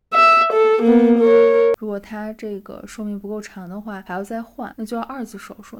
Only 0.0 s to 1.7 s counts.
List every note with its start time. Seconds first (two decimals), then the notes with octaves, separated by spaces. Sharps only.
0.14 E5
0.53 A4
0.83 A#3 B3
1.19 A#4 C#5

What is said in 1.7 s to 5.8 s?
如果它这个寿命不够长。的话还要再换，那就要二次手术。